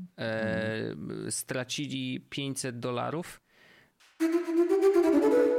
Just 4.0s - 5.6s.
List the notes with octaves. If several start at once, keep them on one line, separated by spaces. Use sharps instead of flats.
E4
F4
E4
F4
G4
G4
F4
E4
D4
A4
B4